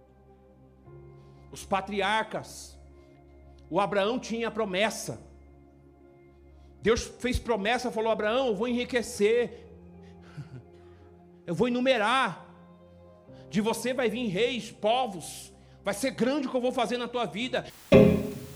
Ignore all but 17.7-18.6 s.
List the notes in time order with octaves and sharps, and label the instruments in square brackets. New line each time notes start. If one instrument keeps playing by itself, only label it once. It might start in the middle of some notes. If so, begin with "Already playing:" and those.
[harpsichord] A#1 F2 C3 G#3